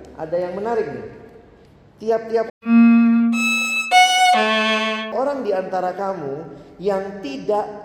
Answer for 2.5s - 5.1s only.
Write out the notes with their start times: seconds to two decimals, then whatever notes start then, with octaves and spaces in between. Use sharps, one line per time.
2.65 A#3
3.35 E6
3.92 F#5
4.35 A3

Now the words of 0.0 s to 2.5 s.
ada yang menarik nih. Tiap-tiap